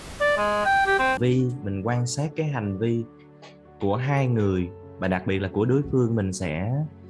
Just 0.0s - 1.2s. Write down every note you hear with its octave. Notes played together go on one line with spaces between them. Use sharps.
D5
G#3
G5
G4
C4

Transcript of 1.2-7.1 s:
vi mình quan sát cái hành vi của hai người và đặc biệt là của đối phương mình sẽ